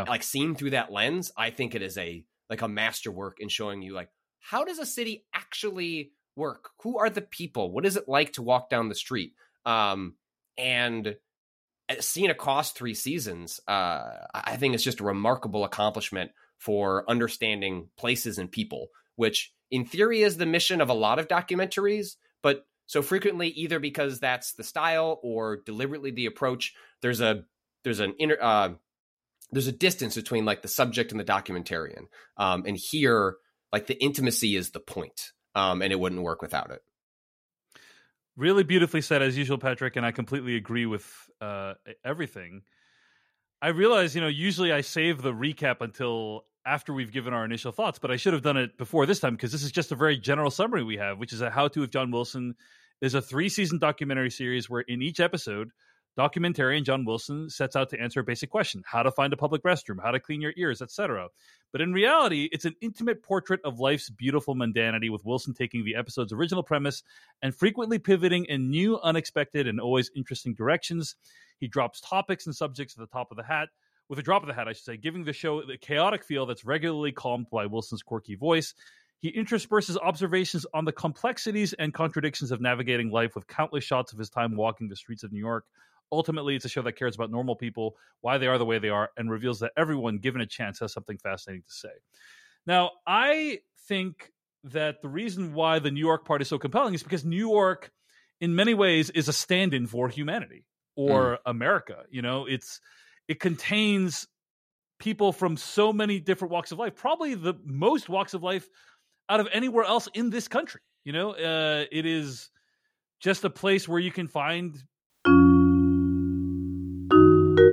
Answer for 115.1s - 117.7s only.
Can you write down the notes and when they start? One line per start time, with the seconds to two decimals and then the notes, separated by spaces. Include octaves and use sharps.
115.25 F2 F3 C#4 F4
117.11 F#2 D#3 D#4 F#4
117.58 F#4 A#4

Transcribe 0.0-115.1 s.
like seen through that lens, I think it is a like a masterwork in showing you like how does a city actually work? Who are the people? What is it like to walk down the street? Um, and uh, seen across three seasons, uh, I think it's just a remarkable accomplishment for understanding places and people, which in theory is the mission of a lot of documentaries but So frequently, either because that's the style or deliberately the approach, there's a there's an inner uh, there's a distance between like the subject and the documentarian. Um, and here, like the intimacy is the point, um, and it wouldn't work without it. Really beautifully said, as usual, Patrick, and I completely agree with uh, everything. I realize, you know, usually I save the recap until after we've given our initial thoughts, but I should have done it before this time because this is just a very general summary we have, which is a how to of John Wilson is a three season documentary series where in each episode, documentarian John Wilson sets out to answer a basic question how to find a public restroom, how to clean your ears, etc. But in reality, it's an intimate portrait of life's beautiful mundanity, with Wilson taking the episode's original premise and frequently pivoting in new, unexpected, and always interesting directions. He drops topics and subjects at the top of the hat. With a drop of the hat, I should say, giving the show the chaotic feel that's regularly calmed by Wilson's quirky voice. He intersperses observations on the complexities and contradictions of navigating life with countless shots of his time walking the streets of New York, Ultimately, it's a show that cares about normal people, why they are the way they are, and reveals that everyone given a chance has something fascinating to say. Now, I think that the reason why the New York part is so compelling is because New York, in many ways, is a stand in for humanity or mm. America. You know, it's it contains people from so many different walks of life, probably the most walks of life out of anywhere else in this country. You know, uh, it is just a place where you can find